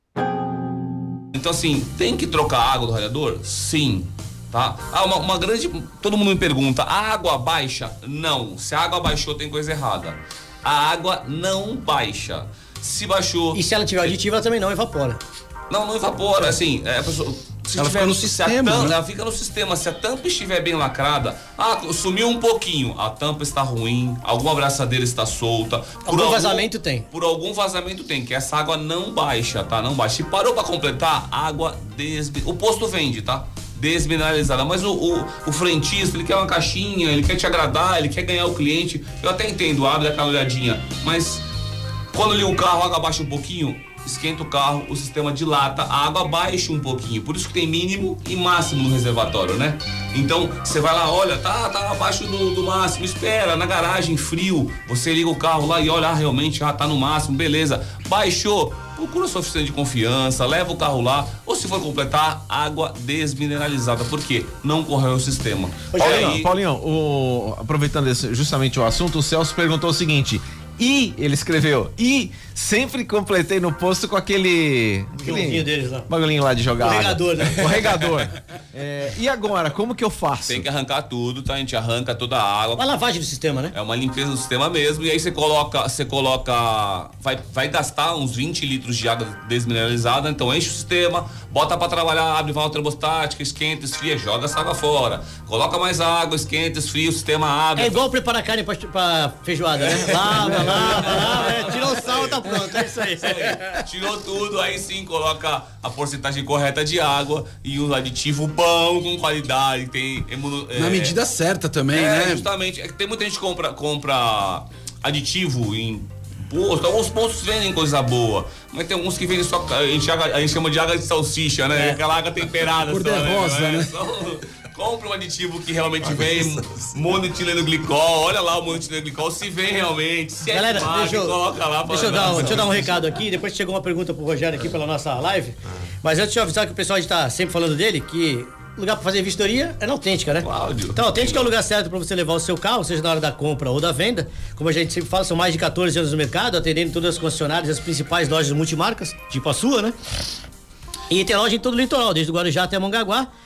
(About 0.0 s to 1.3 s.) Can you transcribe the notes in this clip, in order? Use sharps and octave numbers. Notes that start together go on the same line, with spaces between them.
B1 F2 B2 G#4 C5 G5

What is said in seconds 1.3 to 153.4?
Então, assim, tem que trocar a água do radiador? Sim. Tá? Ah, uma, uma grande. Todo mundo me pergunta: a água baixa? Não. Se a água baixou, tem coisa errada. A água não baixa. Se baixou. E se ela tiver aditiva, ela também não evapora. Não, não evapora, assim, é, a pessoa, se Ela tiver- fica no se sistema, tampa- né? Ela fica no sistema. Se a tampa estiver bem lacrada, ah, sumiu um pouquinho, a tampa está ruim, alguma abraçadeira está solta. por Algum vazamento tem. Por algum vazamento tem, que essa água não baixa, tá? Não baixa. Se parou pra completar, água desmi... O posto vende, tá? Desmineralizada. Mas o, o, o frentista, ele quer uma caixinha, ele quer te agradar, ele quer ganhar o cliente. Eu até entendo, abre aquela olhadinha. Mas quando liga o carro, a água baixa um pouquinho, esquenta o carro, o sistema dilata, a água baixa um pouquinho. Por isso que tem mínimo e máximo no reservatório, né? Então, você vai lá, olha, tá, tá abaixo do, do máximo, espera, na garagem, frio. Você liga o carro lá e olha, ah, realmente, ah, tá no máximo, beleza. Baixou, procura sua oficina de confiança, leva o carro lá, ou se for completar, água desmineralizada, porque não correu o sistema. Paulinho, Aí- Paulinho, o- aproveitando esse- justamente o assunto, o Celso perguntou o seguinte. E ele escreveu, e sempre completei no posto com aquele. aquele deles lá. Bagulhinho lá de jogar. O regador, né? O regador. É, e agora, como que eu faço? Tem que arrancar tudo, tá? A gente arranca toda a água. Uma lavagem do sistema, né? É uma limpeza do sistema mesmo. E aí você coloca, você coloca, vai, vai gastar uns 20 litros de água desmineralizada. Então enche o sistema, bota pra trabalhar, abre válvula termostática, esquenta, esfria, joga essa água fora. Coloca mais água, esquenta, esfria, o sistema abre. É igual preparar carne pra, pra feijoada, né? Lava, lava, lava, é, tira o sal, tá pronto. É isso aí. Isso aí. Tirou tudo, aí sim coloca a porcentagem correta de água e um aditivo bom, com qualidade, tem imuno- Na é, medida certa também, É, né? justamente. É que tem muita gente que compra, compra aditivo em posto. Alguns postos vendem coisa boa. Mas tem alguns que vendem só. A gente, chama- a gente chama de água de salsicha, né? É. Aquela água temperada. Cor só, de rosa, É, né? só- compra um aditivo que realmente vem, monoetileno glicol, olha lá o monoetileno glicol, se vem realmente, se Galera, é de marca, deixa eu, coloca lá. deixa, eu dar um, deixa eu dar um recado aqui. Depois chegou uma pergunta pro Rogério aqui pela nossa live. Mas antes de eu avisar que o pessoal a gente tá sempre falando dele, que o lugar pra fazer vistoria é na autêntica, né? Cláudio. Então, a autêntica é o lugar certo pra você levar o seu carro, seja na hora da compra ou da venda. Como a gente sempre fala, são mais de 14 anos no mercado, atendendo todas as concessionárias as principais lojas multimarcas, tipo a sua, né? E tem loja em todo o litoral, desde o Guarujá até Mongaguá.